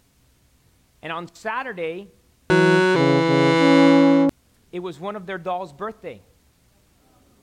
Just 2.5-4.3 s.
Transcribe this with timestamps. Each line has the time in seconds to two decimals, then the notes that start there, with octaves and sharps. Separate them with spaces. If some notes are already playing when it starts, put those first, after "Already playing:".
Already playing: E3 F#3
2.96 C#3 E3
3.29 C#3
3.60 C#4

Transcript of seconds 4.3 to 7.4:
it was one of their dolls' birthday.